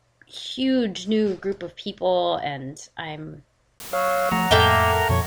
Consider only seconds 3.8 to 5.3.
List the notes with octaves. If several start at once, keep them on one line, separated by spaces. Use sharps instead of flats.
F#3 C#5 F5
F3 A3 F#5 A#5
F2 A2 A#3 A4 E5 G5
A#4
F2 A#2 F3 C#5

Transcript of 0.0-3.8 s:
huge new group of people, and I'm